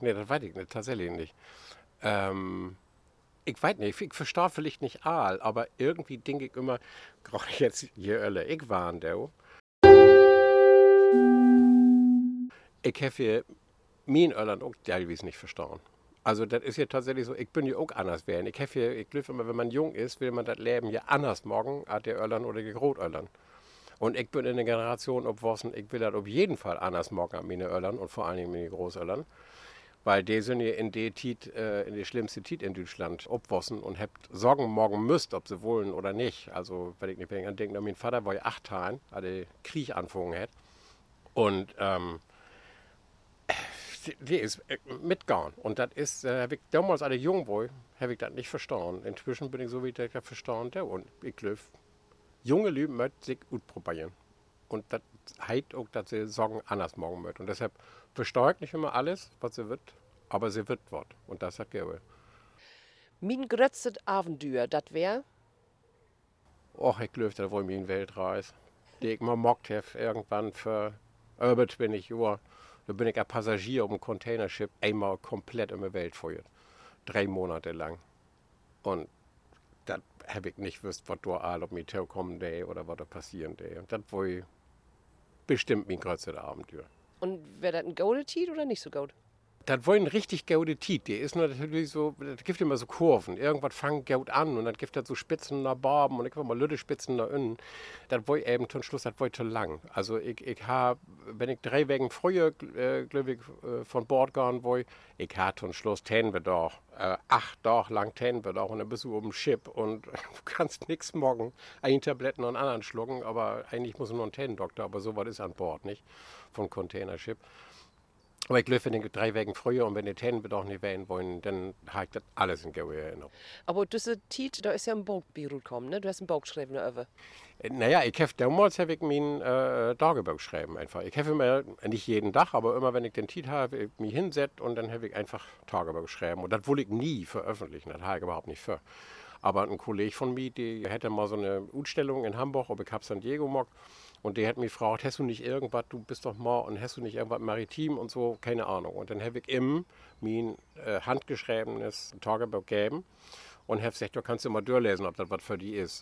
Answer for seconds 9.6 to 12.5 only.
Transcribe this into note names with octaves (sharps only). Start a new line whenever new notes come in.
G4 C5
B3